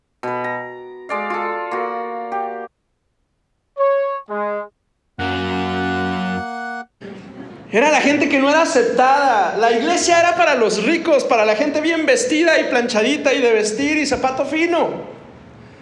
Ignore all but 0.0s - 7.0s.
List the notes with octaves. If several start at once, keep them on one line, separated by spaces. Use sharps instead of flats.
B2 B4
A#5
G#3 D5 F5
F4 A4
A#3 F#4
G4
C#5
G#3
F#2 F#3 A#3 F#5 F#6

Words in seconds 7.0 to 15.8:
Era la gente que no era aceptada. La iglesia era para los ricos, para la gente bien vestida y planchadita y de vestir y zapato fino.